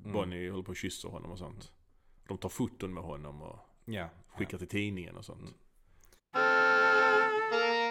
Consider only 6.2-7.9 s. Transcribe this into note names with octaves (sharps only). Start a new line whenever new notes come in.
C4 A4 F6
A#3 A#4 A#5